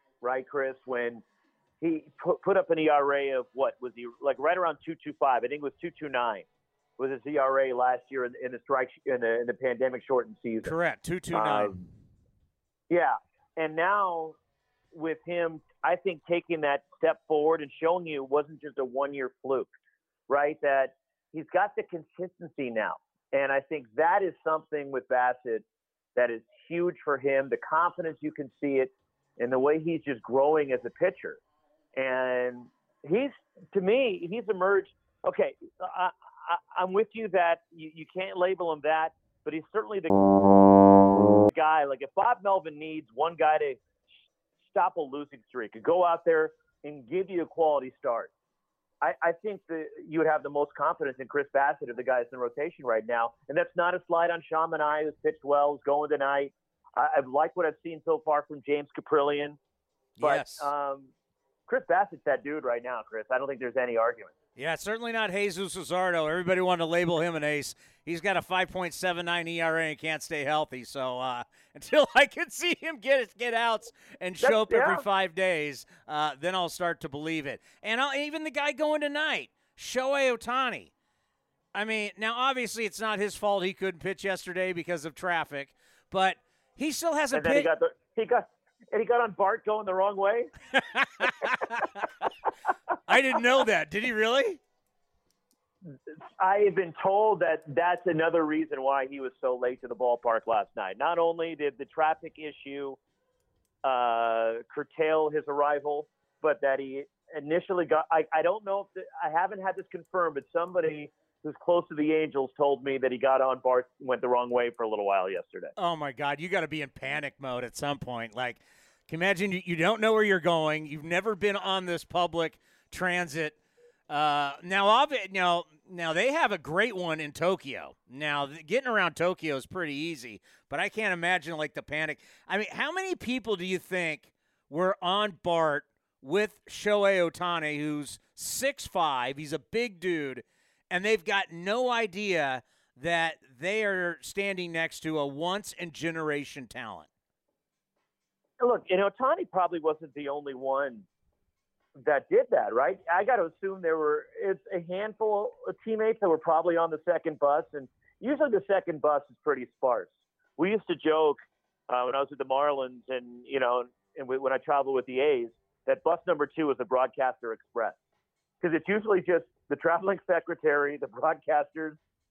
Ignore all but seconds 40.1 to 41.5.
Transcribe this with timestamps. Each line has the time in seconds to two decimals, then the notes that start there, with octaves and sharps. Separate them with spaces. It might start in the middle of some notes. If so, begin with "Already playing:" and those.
Already playing: G2
40.41 G2
41.16 G#2